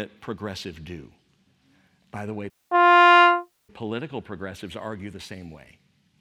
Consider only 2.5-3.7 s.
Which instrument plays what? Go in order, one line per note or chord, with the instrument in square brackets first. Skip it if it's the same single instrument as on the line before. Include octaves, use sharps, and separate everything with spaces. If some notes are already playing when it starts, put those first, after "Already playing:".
[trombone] F4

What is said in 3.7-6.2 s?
political progressives argue the same way.